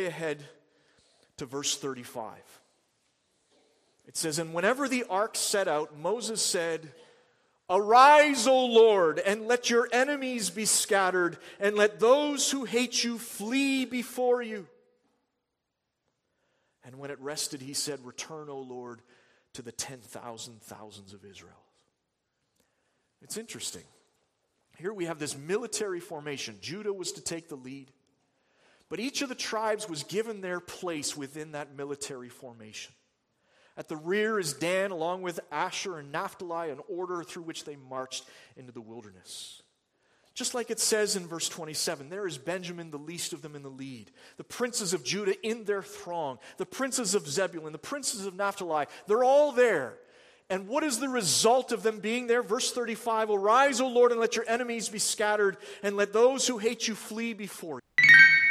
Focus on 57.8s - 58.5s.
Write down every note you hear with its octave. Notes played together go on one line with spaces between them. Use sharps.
B6
C#7
A#6
G6
C#7